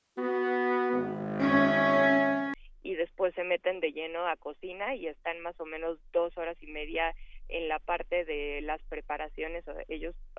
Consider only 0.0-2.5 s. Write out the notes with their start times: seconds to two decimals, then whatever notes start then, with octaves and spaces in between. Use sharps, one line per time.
0.18 B3 F#4
0.93 G#1
1.40 C#4 E5